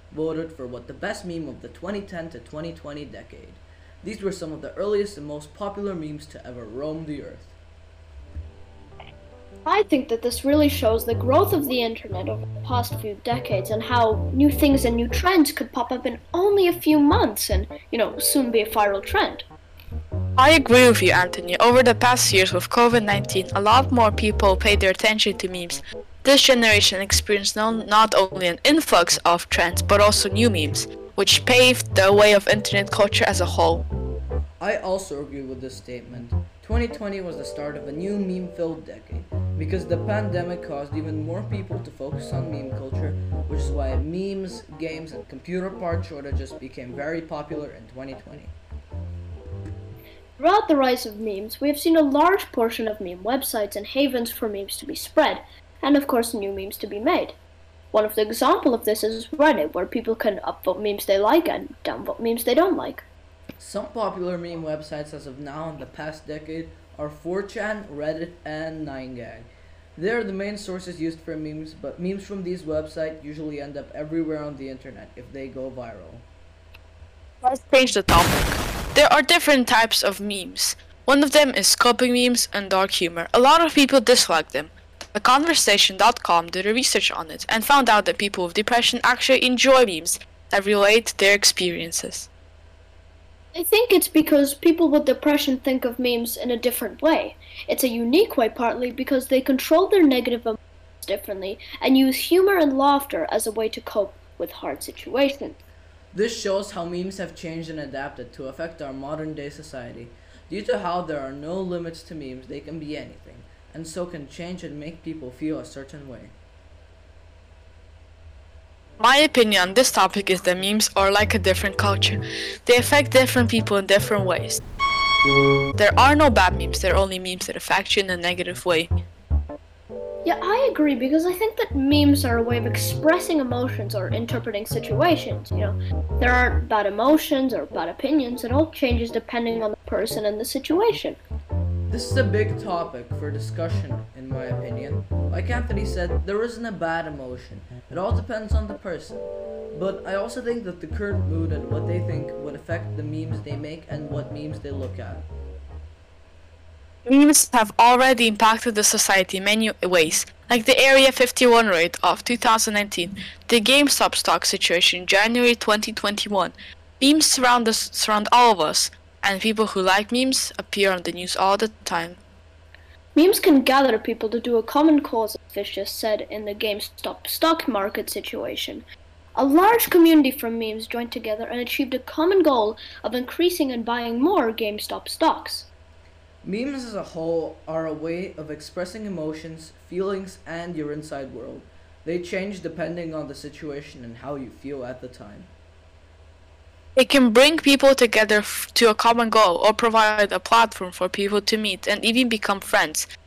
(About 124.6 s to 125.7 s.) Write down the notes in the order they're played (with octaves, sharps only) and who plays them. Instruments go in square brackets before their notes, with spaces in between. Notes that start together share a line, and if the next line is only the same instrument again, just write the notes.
[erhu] C#6
[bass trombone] C#3